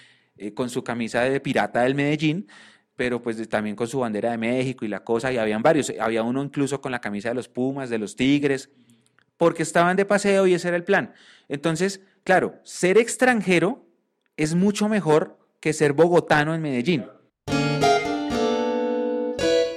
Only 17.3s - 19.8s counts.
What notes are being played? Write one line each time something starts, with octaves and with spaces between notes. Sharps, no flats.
D3 A#3 C#4
G#4 A#4 E5 F5 G5
D4
A#3 B3 D4 A4
E4 B4 C#5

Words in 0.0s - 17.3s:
eh, con su camisa de pirata del Medellín, pero pues también con su bandera de México y la cosa, y habían varios. Había uno incluso con la camisa de los Pumas, de los Tigres, porque estaban de paseo y ese era el plan. Entonces, claro, ser extranjero es mucho mejor que ser bogotano en Medellín.